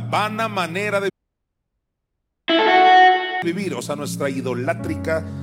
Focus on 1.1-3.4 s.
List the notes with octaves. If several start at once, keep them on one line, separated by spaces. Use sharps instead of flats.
E4
A4
F#4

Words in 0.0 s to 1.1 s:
vana manera de